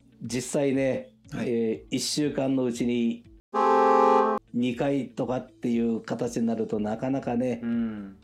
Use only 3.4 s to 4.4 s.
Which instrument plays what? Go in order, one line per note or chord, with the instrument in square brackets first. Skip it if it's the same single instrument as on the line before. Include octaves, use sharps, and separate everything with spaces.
[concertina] A3 C4 G4 G#4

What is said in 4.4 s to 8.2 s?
2回とかっていう形になるとなかなかね、うん。